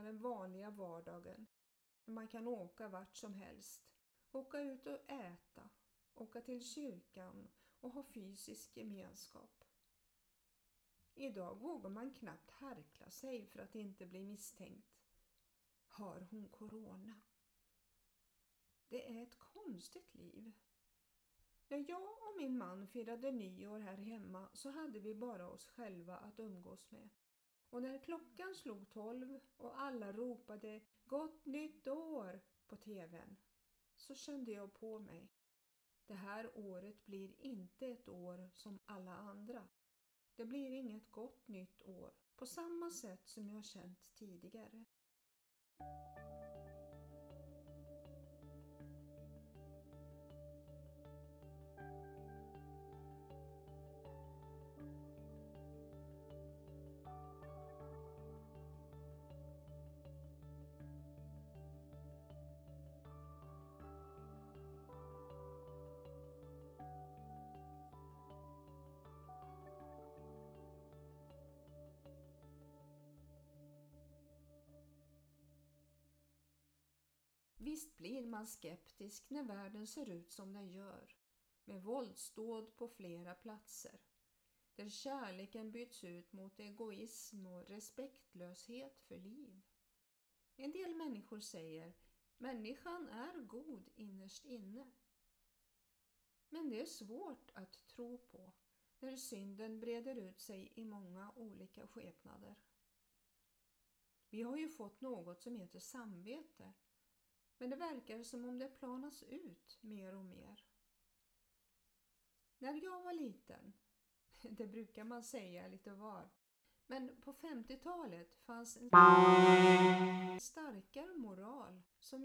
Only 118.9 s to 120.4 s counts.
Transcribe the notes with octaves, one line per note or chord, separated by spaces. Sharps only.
F3 F#3